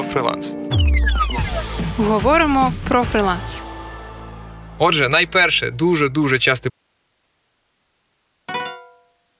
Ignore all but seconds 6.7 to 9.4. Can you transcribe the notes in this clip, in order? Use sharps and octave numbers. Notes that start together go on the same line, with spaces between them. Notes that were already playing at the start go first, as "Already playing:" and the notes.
F#4
B4
F#4
F5